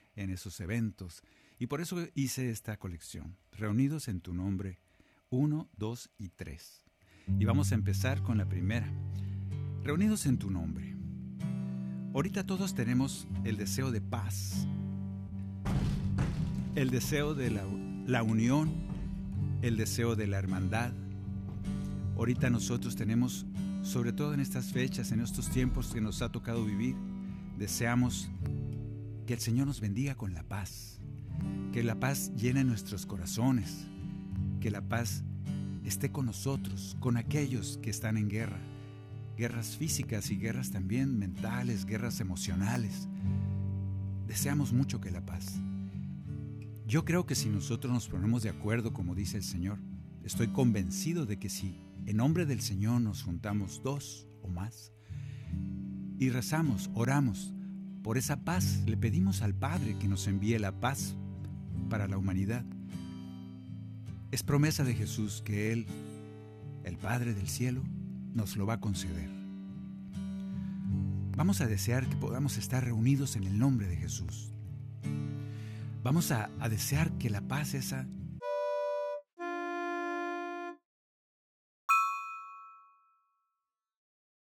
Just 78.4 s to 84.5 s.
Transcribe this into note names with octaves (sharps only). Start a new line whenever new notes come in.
B4 D5
D4 F4
C#6 E6 D#7